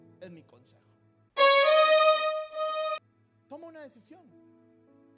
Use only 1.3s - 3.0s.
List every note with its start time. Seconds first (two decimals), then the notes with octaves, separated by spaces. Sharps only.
1.39 C#5
1.67 D#5
2.53 D#5